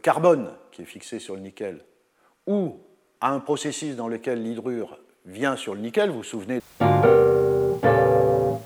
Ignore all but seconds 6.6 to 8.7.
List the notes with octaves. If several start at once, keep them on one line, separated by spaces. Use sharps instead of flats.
G#2 D3 A#3 F4 F#4 F5
E2 C3 G3 A#4 F#5
E2 A#2 C#3 G3 A4 B4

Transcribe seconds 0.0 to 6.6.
carbone qui est fixé sur le nickel, ou à un processus dans lequel l'hydrure vient sur le nickel, vous vous souvenez